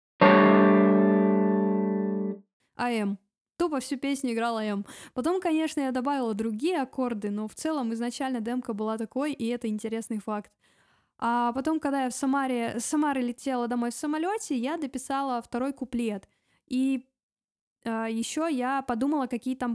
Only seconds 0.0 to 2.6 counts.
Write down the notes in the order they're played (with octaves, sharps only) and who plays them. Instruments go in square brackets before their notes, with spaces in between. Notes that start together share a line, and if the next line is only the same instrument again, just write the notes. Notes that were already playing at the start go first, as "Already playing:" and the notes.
[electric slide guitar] G3 A3 D4 C5 C#5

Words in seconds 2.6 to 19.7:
АМ. Тупо всю песню играла АМ. Потом, конечно, я добавила другие аккорды, но в целом изначально демка была такой, и это интересный факт. А потом, когда я в Самаре, Самары летела домой в самолете, я дописала второй куплет. И э, еще я подумала, какие там